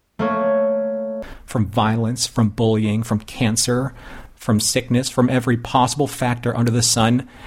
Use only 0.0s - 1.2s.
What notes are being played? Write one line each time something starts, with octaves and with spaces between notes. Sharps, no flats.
A3 A#3 C#5